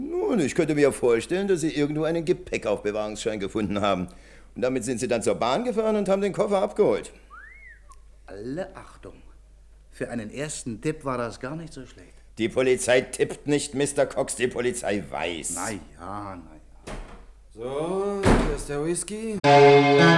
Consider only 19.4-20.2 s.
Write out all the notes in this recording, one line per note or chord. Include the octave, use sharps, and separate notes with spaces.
C#3
E3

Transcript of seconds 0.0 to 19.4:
Nun, ich könnte mir vorstellen, dass Sie irgendwo einen Gepäckaufbewahrungsschein gefunden haben. Und damit sind Sie dann zur Bahn gefahren und haben den Koffer abgeholt. Alle Achtung. Für einen ersten Tipp war das gar nicht so schlecht. Die Polizei tippt nicht, Mr. Cox, die Polizei weiß. Na ja, na So, hier ist der Whisky.